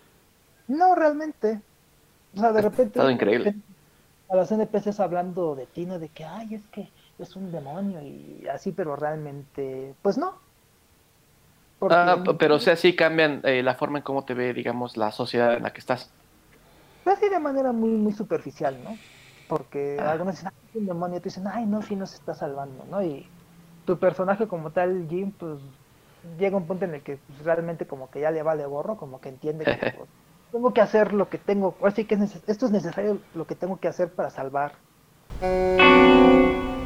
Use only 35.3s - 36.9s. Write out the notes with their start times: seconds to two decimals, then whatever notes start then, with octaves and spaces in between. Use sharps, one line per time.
35.43 F#3
35.79 F3 B3 C4 D4 F#4